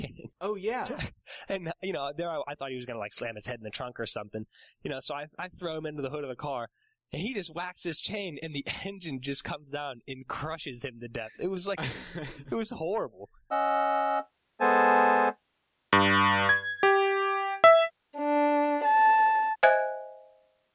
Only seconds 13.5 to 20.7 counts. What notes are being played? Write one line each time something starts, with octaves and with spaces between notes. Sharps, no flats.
C#4 D#5 F#5 E6
G#3 B3 A4 C5 G#5 A5
G2
G#6
G4
E5
D4
A5
C5 D#5 E5 G#5 F#6 G#6